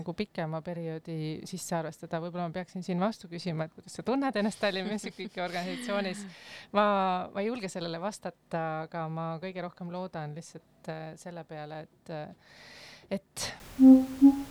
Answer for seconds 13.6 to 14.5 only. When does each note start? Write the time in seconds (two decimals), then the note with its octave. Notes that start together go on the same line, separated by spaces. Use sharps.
13.79 C4
14.21 C#4